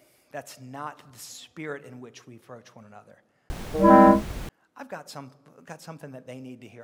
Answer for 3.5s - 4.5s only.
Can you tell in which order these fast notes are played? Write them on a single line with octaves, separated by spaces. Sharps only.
D#3 G3 G#3 E4 C4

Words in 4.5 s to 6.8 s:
I've got, some, got something that they need to hear.